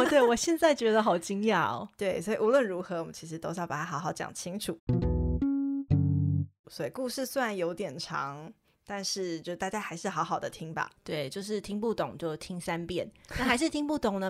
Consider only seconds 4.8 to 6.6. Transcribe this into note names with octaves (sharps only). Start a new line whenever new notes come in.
B2 F3
B1 E2 B2
C#4
G2 D3 F#3 C#4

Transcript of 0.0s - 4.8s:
我对我现在觉得好惊讶哦。对，所以无论如何，我们其实都是要把它好好讲清楚。